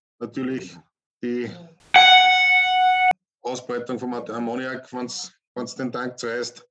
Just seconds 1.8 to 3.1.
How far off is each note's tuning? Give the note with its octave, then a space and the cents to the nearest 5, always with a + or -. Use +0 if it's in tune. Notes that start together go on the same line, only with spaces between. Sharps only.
F#5 -5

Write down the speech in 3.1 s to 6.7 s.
Ausbreitung vom Ammoniak, wenn es den Tank zerreißt.